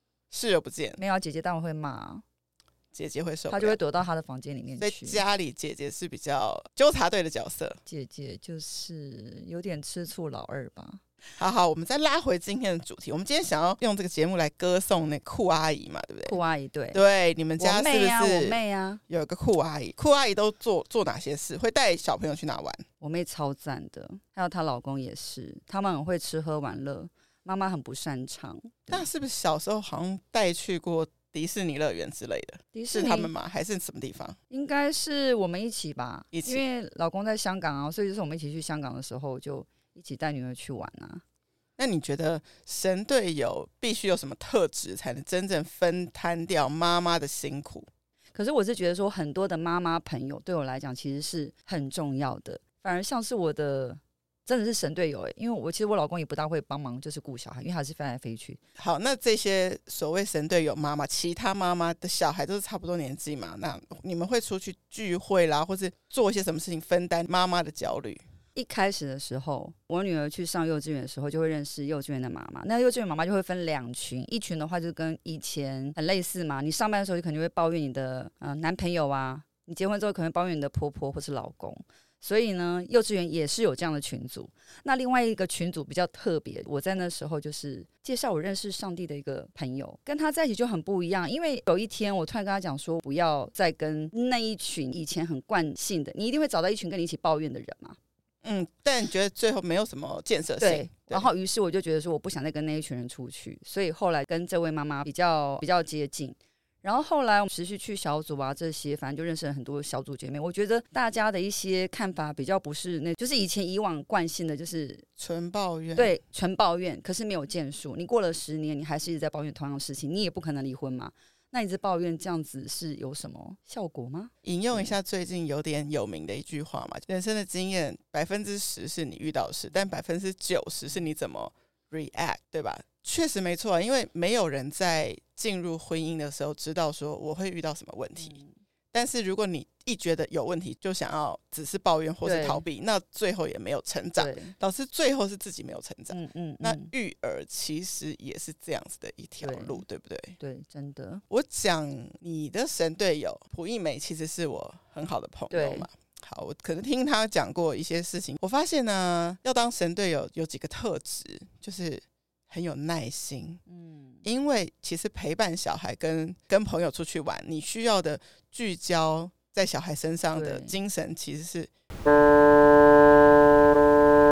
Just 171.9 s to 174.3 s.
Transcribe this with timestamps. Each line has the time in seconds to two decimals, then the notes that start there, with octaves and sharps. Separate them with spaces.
172.07 D3
173.75 D3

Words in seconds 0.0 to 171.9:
视而不见。没有姐姐，当然会骂。姐姐会受，她就会躲到她的房间里面去。在家里，姐姐是比较纠察队的角色。姐姐就是有点吃醋老二吧。好好，我们再拉回今天的主题。我们今天想要用这个节目来歌颂那酷阿姨嘛，对不对？酷阿姨，对对，你们家是不是？我妹啊，有个酷阿姨。酷阿姨都做做哪些事？会带小朋友去哪玩？我妹超赞的，还有她老公也是，他们很会吃喝玩乐。妈妈很不擅长。那是不是小时候好像带去过？迪士尼乐园之类的，迪士尼是他们吗？还是什么地方？应该是我们一起吧，一起。因为老公在香港啊，所以就是我们一起去香港的时候，就一起带女儿去玩啊。那你觉得神队友必须有什么特质，才能真正分摊掉妈妈的辛苦？可是我是觉得说，很多的妈妈朋友对我来讲，其实是很重要的。反而像是我的。真的是神队友哎，因为我其实我老公也不大会帮忙，就是顾小孩，因为他是飞来飞去。好，那这些所谓神队友妈妈，其他妈妈的小孩都是差不多年纪嘛？那你们会出去聚会啦，或是做一些什么事情分担妈妈的焦虑？一开始的时候，我女儿去上幼稚园的时候，就会认识幼稚园的妈妈。那幼稚园妈妈就会分两群，一群的话就跟以前很类似嘛。你上班的时候，就肯定会抱怨你的嗯、呃、男朋友啊；你结婚之后，可能会抱怨你的婆婆或是老公。所以呢，幼稚园也是有这样的群组。那另外一个群组比较特别，我在那时候就是介绍我认识上帝的一个朋友，跟他在一起就很不一样。因为有一天我突然跟他讲说，不要再跟那一群以前很惯性的，你一定会找到一群跟你一起抱怨的人嘛。嗯，但觉得最后没有什么建设性。对。然后于是我就觉得说，我不想再跟那一群人出去，所以后来跟这位妈妈比较比较接近。然后后来我们持续去小组啊，这些反正就认识了很多小组姐妹。我觉得大家的一些看法比较不是那，就是以前以往惯性的，就是纯抱怨。对，纯抱怨，可是没有建树。你过了十年，你还是一直在抱怨同样的事情，你也不可能离婚嘛。那你一直抱怨这样子是有什么效果吗？引用一下最近有点有名的一句话嘛：人生的经验百分之十是你遇到的事，但百分之九十是你怎么 react，对吧？确实没错啊，因为没有人在进入婚姻的时候知道说我会遇到什么问题。嗯、但是如果你一觉得有问题就想要只是抱怨或是逃避，那最后也没有成长，导致最后是自己没有成长。嗯嗯，嗯，那育儿其实也是这样子的一条路，对，对不对？对，真的。我讲你的神队友蒲一梅，其实是我很好的朋友嘛。好，我可能听他讲过一些事情，我发现呢，要当神队友有几个特质，就是。很有耐心，嗯，因为其实陪伴小孩跟跟朋友出去玩，你需要的聚焦在小孩身上的精神其实是